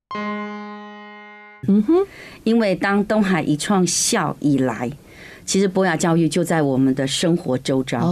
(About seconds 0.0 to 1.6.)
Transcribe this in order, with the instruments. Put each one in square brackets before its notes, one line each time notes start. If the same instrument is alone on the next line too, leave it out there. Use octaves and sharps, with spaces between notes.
[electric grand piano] G#3 C6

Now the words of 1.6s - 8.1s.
嗯哼，因为当东海一创校以来，其实博雅教育就在我们的生活周遭。